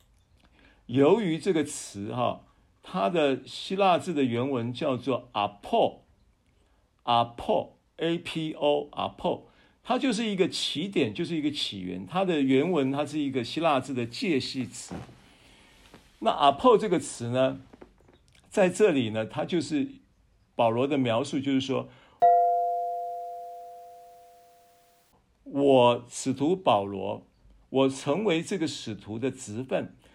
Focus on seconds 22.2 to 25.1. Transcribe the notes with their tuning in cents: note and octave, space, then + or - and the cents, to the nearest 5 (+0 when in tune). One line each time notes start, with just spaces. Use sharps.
B4 +15 F5 -5